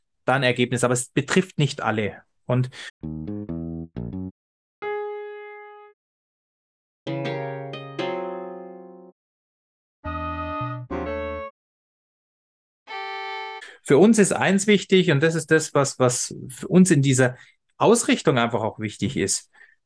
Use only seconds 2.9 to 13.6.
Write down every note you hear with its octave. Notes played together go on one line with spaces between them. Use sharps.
D#2
G#2
E2
A#1
F#2
G#4
C#3 E3
G4 A#4 C#5 F5
D#5
F#3 C4 F4 G#4
E2 D4 D#5
B2
D#2 C3 F3 F#3 D4
A3 C#5
G4 A4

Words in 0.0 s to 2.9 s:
da ein Ergebnis, aber es betrifft nicht alle. Und